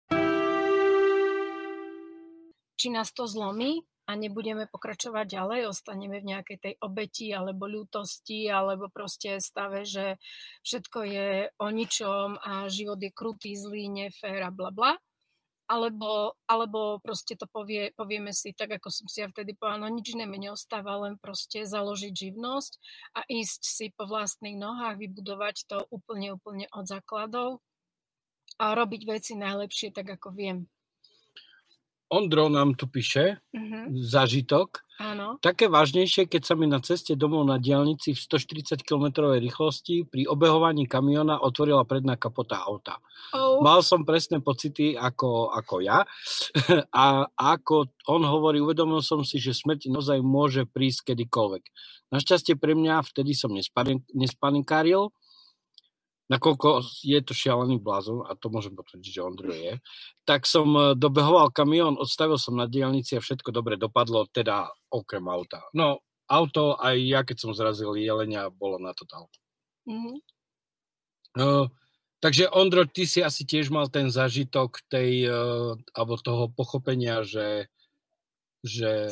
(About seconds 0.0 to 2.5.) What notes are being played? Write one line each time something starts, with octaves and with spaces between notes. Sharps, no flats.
E4 G4